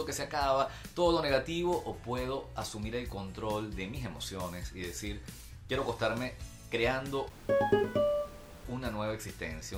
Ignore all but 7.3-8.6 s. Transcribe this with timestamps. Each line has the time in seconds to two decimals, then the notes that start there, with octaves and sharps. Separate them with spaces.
7.49 C#5
7.61 G#5
7.72 G#4
7.84 B4
7.95 D5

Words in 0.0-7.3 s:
que se acaba, todo lo negativo, o puedo asumir el control de mis emociones y decir, quiero acostarme creando